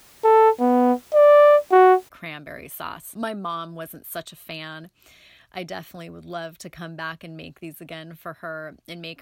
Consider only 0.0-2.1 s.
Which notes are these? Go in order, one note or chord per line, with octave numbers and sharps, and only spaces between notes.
A4
B3
D5
F#4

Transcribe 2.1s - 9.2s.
cranberry sauce. My mom wasn't such a fan. I definitely would love to come back and make these again for her and make